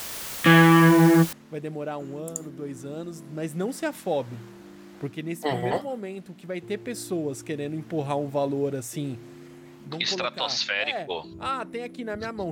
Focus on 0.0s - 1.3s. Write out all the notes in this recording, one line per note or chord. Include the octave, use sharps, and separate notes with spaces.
E3